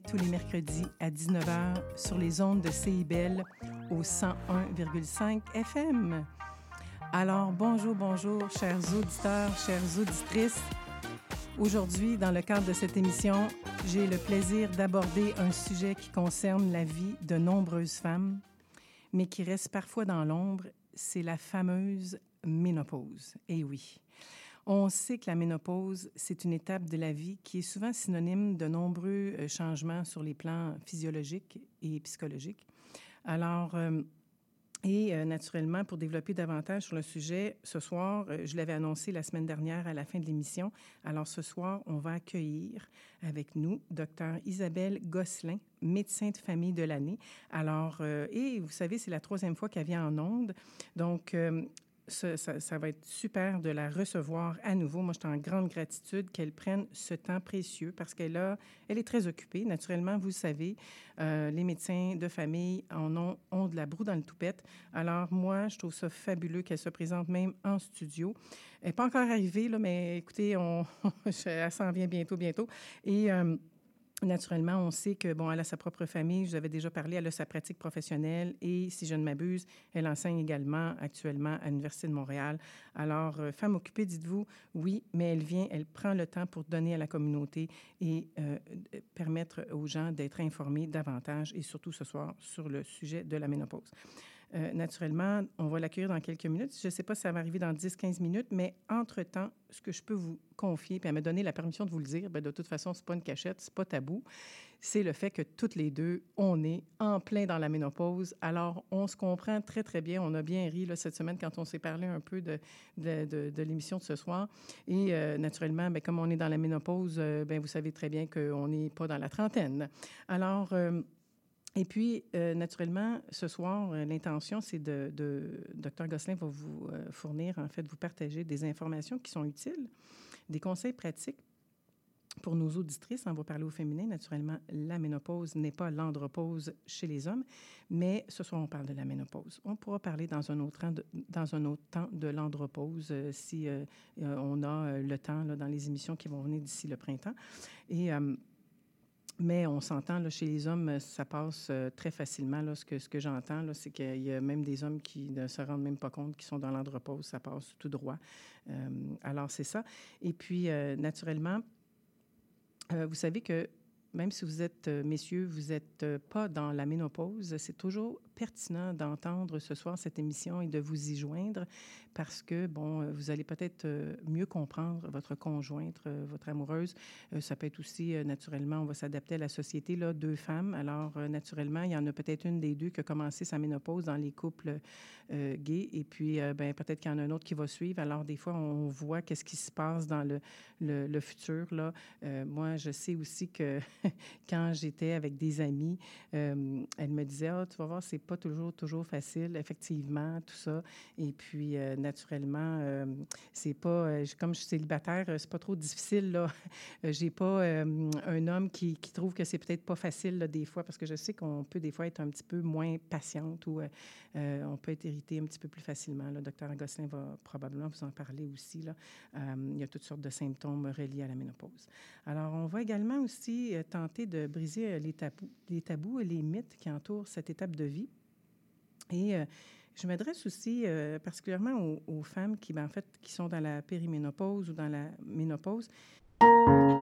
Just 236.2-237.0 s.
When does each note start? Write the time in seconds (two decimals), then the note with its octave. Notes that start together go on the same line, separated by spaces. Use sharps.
236.41 A#3 A#5
236.67 C#3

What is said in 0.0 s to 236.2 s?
tous les mercredis à 19h sur les ondes de CIBL au 101,5 FM. Alors, bonjour, bonjour, chers auditeurs, chères auditrices. Aujourd'hui, dans le cadre de cette émission, j'ai le plaisir d'aborder un sujet qui concerne la vie de nombreuses femmes, mais qui reste parfois dans l'ombre, c'est la fameuse ménopause. Eh oui. On sait que la ménopause, c'est une étape de la vie qui est souvent synonyme de nombreux euh, changements sur les plans physiologiques et psychologiques. Alors, euh, et euh, naturellement, pour développer davantage sur le sujet, ce soir, euh, je l'avais annoncé la semaine dernière à la fin de l'émission. Alors ce soir, on va accueillir avec nous Dr Isabelle Gosselin, médecin de famille de l'année. Alors, et vous savez, c'est la troisième fois qu'elle vient en onde. Donc, ça, va être super de la recevoir à nouveau. Moi, je suis en grande gratitude qu'elle prenne ce temps précieux parce qu'elle est très occupée. Naturellement, vous savez, euh, les médecins de famille en ont, de la broue dans le toupette. Alors, moi, je trouve ça fabuleux qu'elle se présente même en studio. Elle n'est pas encore arrivée, mais écoutez, on, elle s'en vient bientôt, bientôt. Et... Euh, Naturellement, on sait que bon, elle a sa propre famille. Je vous avais déjà parlé. Elle a sa pratique professionnelle et, si je ne m'abuse, elle enseigne également actuellement à l'université de Montréal. Alors, euh, femme occupée, dites-vous, oui, mais elle vient, elle prend le temps pour donner à la communauté et euh, permettre aux gens d'être informés davantage et surtout ce soir sur le sujet de la ménopause. Euh, naturellement, on va l'accueillir dans quelques minutes. Je ne sais pas si ça va arriver dans 10-15 minutes, mais entre-temps, ce que je peux vous confier, puis elle m'a donné la permission de vous le dire, bien, de toute façon, ce n'est pas une cachette, ce n'est pas tabou, c'est le fait que toutes les deux, on est en plein dans la ménopause. Alors, on se comprend très, très bien. On a bien ri là, cette semaine quand on s'est parlé un peu de, de, l'émission de ce soir. Et euh, naturellement, bien, comme on est dans la ménopause, euh, bien, vous savez très bien qu'on n'est pas dans la trentaine. Alors... Et puis, euh, naturellement, ce soir, euh, l'intention, c'est de, de... Dr Gosselin va vous euh, fournir, en fait, vous partager des informations qui sont utiles, des conseils pratiques pour nos auditrices. On va parler au féminin. Naturellement, la ménopause n'est pas l'andropause chez les hommes, mais ce soir, on parle de la ménopause. On pourra parler dans un autre temps de, l'andropause si on a le temps dans les émissions qui vont venir d'ici le printemps. Et... Mais on s'entend, là, chez les hommes, ça passe euh, très facilement. Là, ce que, ce que j'entends, là, c'est qu'il y a même des hommes qui ne se rendent même pas compte qu'ils sont dans l'andropause. Ça passe tout droit. Euh, alors, c'est ça. Et puis, euh, naturellement, vous savez que même si vous êtes, messieurs, vous n'êtes pas dans la ménopause, c'est toujours pertinent d'entendre ce soir cette émission et de vous y joindre parce que, bon, euh, vous allez peut-être mieux comprendre votre conjointe, votre amoureuse. Ça peut être aussi, naturellement, on va s'adapter à la société, là, deux femmes. Alors, naturellement, il y en a peut-être une des deux qui a commencé sa ménopause dans les couples euh, gays et puis, euh, ben, peut-être qu'il y en a un autre qui va suivre. Alors, des fois, on voit qu'est-ce qui se passe dans le, le, futur, là. Euh, moi, je sais aussi que quand j'étais avec des amis, euh, elle me disait, ah, tu vas voir, c'est pas toujours, toujours facile, effectivement, tout ça. Et puis, euh, naturellement, euh, c'est pas, comme je suis célibataire, c'est pas trop difficile, là. J'ai pas un homme qui, trouve que c'est peut-être pas facile, là, des fois, parce que je sais qu'on peut des fois être un petit peu moins patiente ou on peut être irrité un petit peu plus facilement. Le docteur Gosselin va probablement vous en parler aussi, il y a toutes sortes de symptômes reliés à la ménopause. Alors, on va également aussi tenter de briser les tabous, les tabous et les mythes qui entourent cette étape de vie. Et euh, je m'adresse aussi euh, particulièrement aux, femmes qui, ben, en fait, qui sont dans la périménopause ou dans la ménopause.